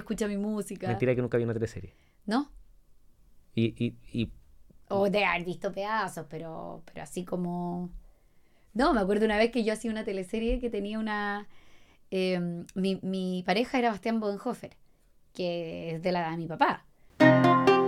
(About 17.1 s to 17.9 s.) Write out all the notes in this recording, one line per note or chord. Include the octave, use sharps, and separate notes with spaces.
C3 F3 C4 D#4
F4
G4